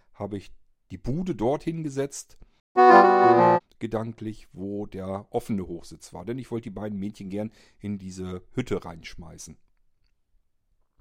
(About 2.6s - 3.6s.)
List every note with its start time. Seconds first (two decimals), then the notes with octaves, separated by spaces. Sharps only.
2.77 B3 F#4
2.90 G3 F4
3.03 B3 F#4
3.23 A#2
3.38 F3